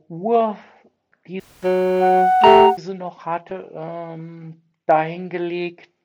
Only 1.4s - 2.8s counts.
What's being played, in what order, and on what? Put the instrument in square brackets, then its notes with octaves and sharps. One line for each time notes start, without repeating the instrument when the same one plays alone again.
[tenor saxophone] F#3
[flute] F#5
[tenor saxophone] A3 [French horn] G4 [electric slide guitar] A#5